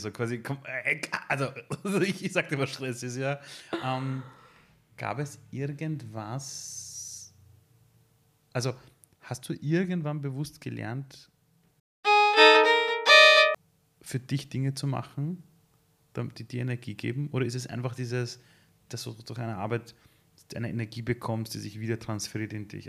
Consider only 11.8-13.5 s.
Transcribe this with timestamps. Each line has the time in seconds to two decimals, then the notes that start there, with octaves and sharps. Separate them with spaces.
12.05 G#4
12.35 D#4 A4
12.65 A#4
13.06 D5 D#5